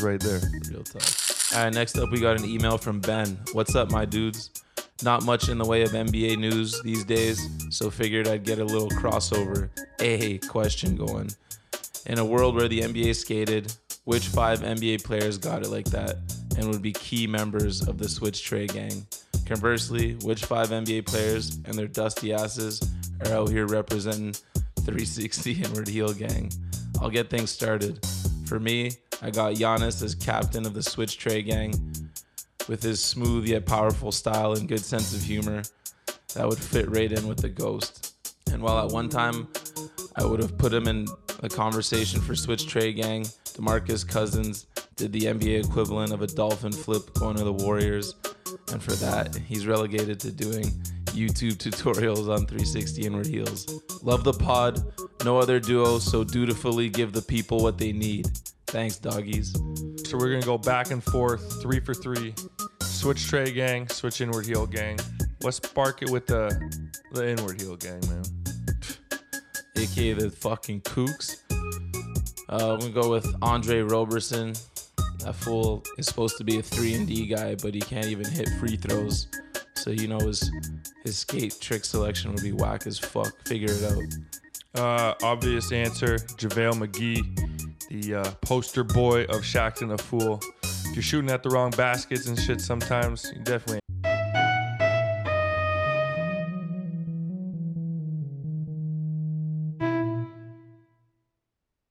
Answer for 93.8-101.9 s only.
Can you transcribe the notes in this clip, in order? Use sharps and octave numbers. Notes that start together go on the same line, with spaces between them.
F#2
E5
G#2
A#2 F#5
G#2 E5
A#2
G#2
F#2 D#5
F#2
C#3
E3
F#3
E3
F#3
E3
F#3
E3
E3
F#3
E3
E3
D#3
C#3
D#3
D#3
B2 E4
A#2